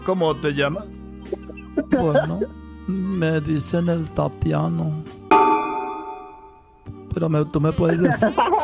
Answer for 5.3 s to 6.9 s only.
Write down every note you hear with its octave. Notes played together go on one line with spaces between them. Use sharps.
G4 G#4 F#5 A5 D#6